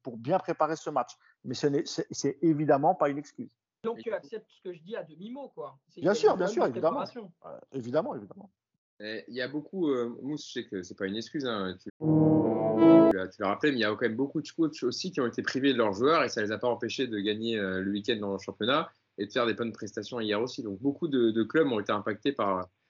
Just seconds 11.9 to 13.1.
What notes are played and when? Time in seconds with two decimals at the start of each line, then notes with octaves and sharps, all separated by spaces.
12.02 G2 A#2 D#3
12.41 A2
12.77 C#3 E3 A3 E4 A#4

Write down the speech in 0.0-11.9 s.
pour bien préparer ce match. Mais ce c'est évidemment pas une excuse. Donc tu acceptes ce que je dis à demi-mot, quoi. Bien sûr, bien sûr, évidemment. évidemment, évidemment. Il y a beaucoup, euh, Mousse, je sais que c'est pas une excuse, hein, tu